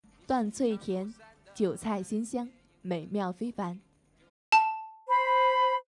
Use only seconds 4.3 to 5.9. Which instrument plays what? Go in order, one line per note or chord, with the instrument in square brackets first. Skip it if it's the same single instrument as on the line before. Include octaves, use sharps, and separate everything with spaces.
[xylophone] A5
[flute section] C5 B5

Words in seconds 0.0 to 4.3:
断脆甜，韭菜鲜香，美妙非凡。